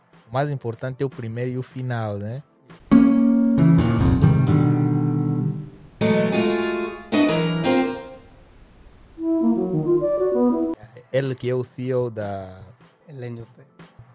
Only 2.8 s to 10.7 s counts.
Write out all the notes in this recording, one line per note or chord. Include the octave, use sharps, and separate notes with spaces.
A#3 C#4
C#3 E3
D#2 A#2 D#3
D#1 C2 F2
G#2 C3 D#3 G3
B2 D3 D#3 G3
B2 E3 F#3 G#3 A3 B3
G#3 A3 F4 F#4 G#4
D4 E4 F#4 B4 D#5
E3 F#3 E4 A#4
A#3 C4 F4 A#4 C5
E4
A#3
F#3
D#3
F4
D5
F#4
B3
E4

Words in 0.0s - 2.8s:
O mais importante é o primeiro e o final, né?